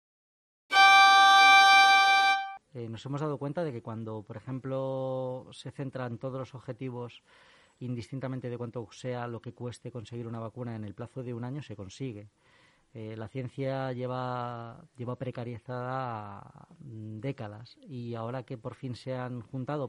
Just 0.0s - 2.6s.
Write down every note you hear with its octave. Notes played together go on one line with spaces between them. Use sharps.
G5 D6